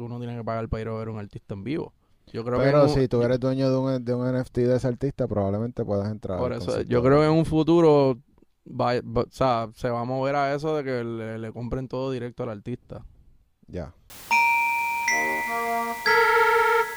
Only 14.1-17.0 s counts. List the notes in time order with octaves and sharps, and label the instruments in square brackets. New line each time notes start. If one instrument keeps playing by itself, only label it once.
[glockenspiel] A#5 D7 D#7
[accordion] D#2 [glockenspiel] B6 C7
[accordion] A#3
[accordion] A4 A#4 [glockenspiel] G#6 B6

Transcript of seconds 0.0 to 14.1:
uno tiene que pagar para ir a ver un artista en vivo. Yo creo pero que un- si tú eres dueño de un, de un NFT de ese artista, probablemente puedas entrar. por eso yo creo que en un futuro va, va- o sea, se va a mover a eso de que le, le compren todo directo al artista Ya.